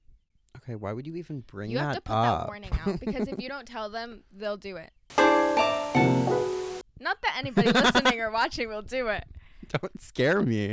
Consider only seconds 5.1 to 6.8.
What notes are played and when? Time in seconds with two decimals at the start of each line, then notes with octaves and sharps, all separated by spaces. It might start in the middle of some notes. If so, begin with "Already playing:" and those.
5.18 D4 E4 G#4 C5 A5 D6
5.57 E5 A5 A#5 D6 D7
5.95 C3 F3 A#3 F#5 A5
6.27 F#4 G#4 B4